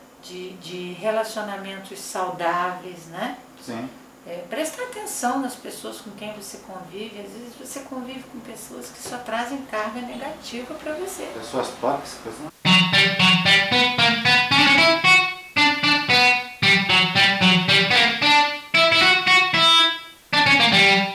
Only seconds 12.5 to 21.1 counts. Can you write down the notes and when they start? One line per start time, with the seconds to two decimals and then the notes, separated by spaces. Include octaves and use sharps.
12.66 F#3
12.93 G3
13.20 F#3
13.46 G3
13.72 B3
13.99 A#3
14.25 B3
14.51 C#4
14.59 D4
14.67 C#4
14.78 E4
15.05 F#4
15.58 D4
15.84 D4
16.10 B3
16.63 G3
16.90 F#3
17.16 G3
17.42 F#3
17.69 G3
17.91 B3
17.95 A#3
18.22 D4
18.75 E4
18.92 E4
19.02 F#4
19.27 F#4
19.54 E4
20.33 D4
20.46 C#4
20.60 A#3
20.73 G3